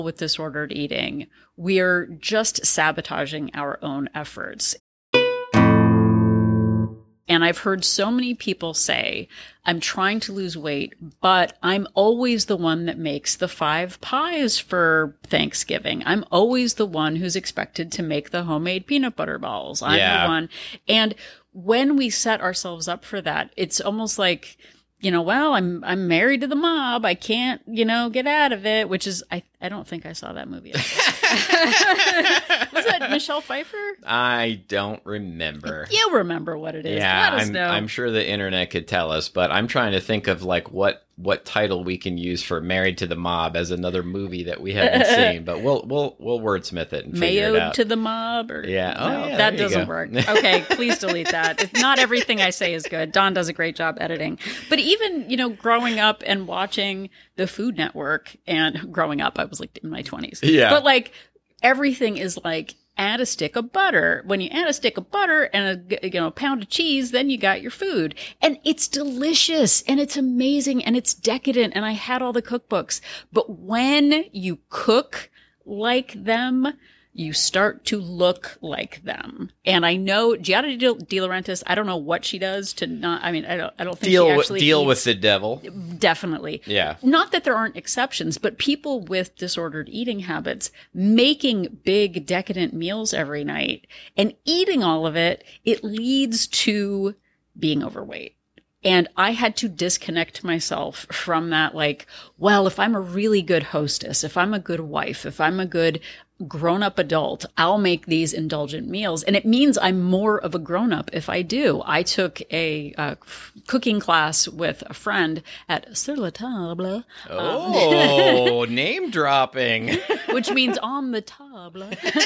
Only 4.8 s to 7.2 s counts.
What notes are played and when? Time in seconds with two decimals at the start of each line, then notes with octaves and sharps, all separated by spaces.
5.14 B4
5.54 F2 A2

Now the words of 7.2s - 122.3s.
And I've heard so many people say, I'm trying to lose weight, but I'm always the one that makes the five pies for Thanksgiving. I'm always the one who's expected to make the homemade peanut butter balls. I'm Yeah. the one. And when we set ourselves up for that, it's almost like, you know, well, I'm I'm married to the mob. I can't, you know, get out of it. Which is, I I don't think I saw that movie. Was that Michelle Pfeiffer? I don't remember. You remember what it is? Yeah, Let us I'm, know. I'm sure the internet could tell us, but I'm trying to think of like what what title we can use for "Married to the Mob" as another movie that we haven't seen. But we'll we'll we'll wordsmith it and it to the mob or Yeah. Oh, no, yeah, that doesn't go. work okay please delete that It's not everything i say is good don does a great job editing but even you know growing up and watching the food network and growing up i was like in my 20s Yeah. but like everything is like add a stick of butter. When you add a stick of butter and a you know pound of cheese then you got your food. And it's delicious and it's amazing and it's decadent and i had all the cookbooks. But when you cook like them, you start to look like them. And I know Giada De, De Laurentiis, I don't know what she does to not, I mean, I don't, I don't think deal with deal eats- with the devil. definitely. Yeah. Not that there aren't exceptions, but people with disordered eating habits making big decadent meals every night and eating all of it, it leads to being overweight. And I had to disconnect myself from that. Like, well, if I'm a really good hostess, if I'm a good wife, if I'm a good grown up adult, I'll make these indulgent meals. And it means I'm more of a grown up if I do. I took a uh, f- cooking class with a friend at Sur la Table, Oh, name dropping. which means on the table.